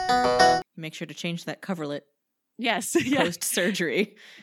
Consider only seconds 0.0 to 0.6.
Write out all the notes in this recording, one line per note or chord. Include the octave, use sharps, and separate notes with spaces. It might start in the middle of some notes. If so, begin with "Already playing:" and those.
Already playing: F#4
B3
B2
E3 F#4